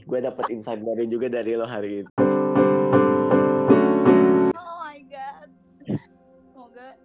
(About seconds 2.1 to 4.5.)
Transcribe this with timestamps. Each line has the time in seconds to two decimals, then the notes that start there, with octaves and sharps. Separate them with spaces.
2.18 D3 G3 C4
2.55 D3 G3 C4
2.93 D3 G3 C4
3.30 D3 G3 C4
3.68 D3 F#3 A3 C#4 F#4
4.05 D3 F#3 A3 C#4 F#4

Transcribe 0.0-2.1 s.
Gue dapet insight baru juga dari lo hari ini.